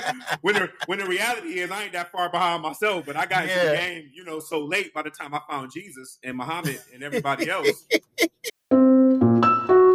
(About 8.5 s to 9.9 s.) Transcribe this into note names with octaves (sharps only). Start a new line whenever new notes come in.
C4
A#2
E6
F#4